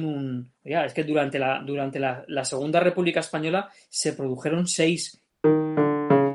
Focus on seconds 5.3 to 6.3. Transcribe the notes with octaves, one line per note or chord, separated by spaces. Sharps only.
D#3
D3
C#3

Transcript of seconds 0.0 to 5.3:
un... Ya, es que durante, la, durante la, la Segunda República Española se produjeron seis